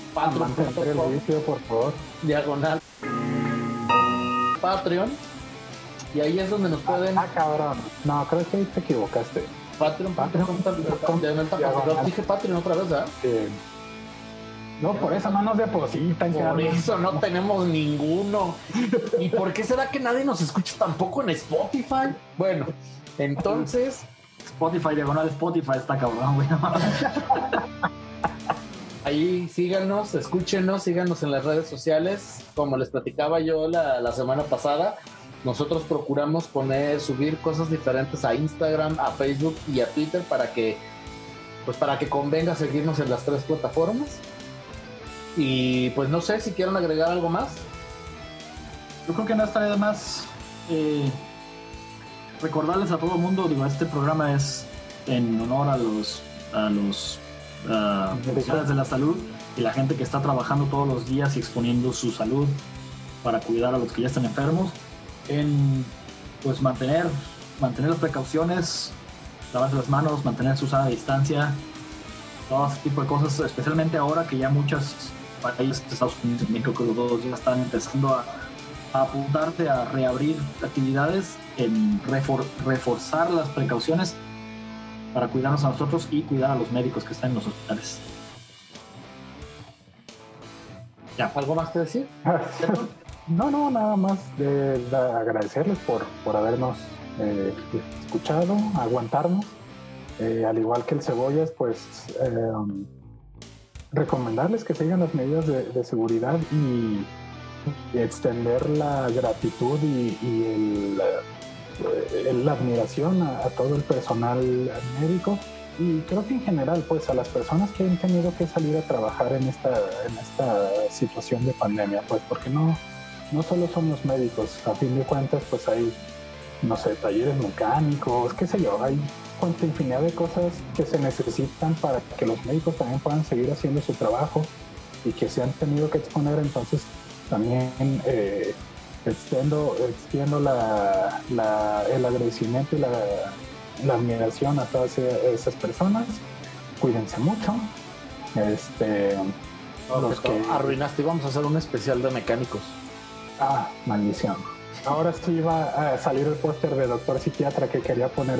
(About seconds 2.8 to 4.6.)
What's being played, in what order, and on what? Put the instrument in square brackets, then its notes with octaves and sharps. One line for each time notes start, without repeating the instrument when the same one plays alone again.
[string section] A#2 D3 C4 [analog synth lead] G#4
[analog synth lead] G#4
[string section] F#2 [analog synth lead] B2 [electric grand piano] A#5 [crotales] D#6 D#7 E7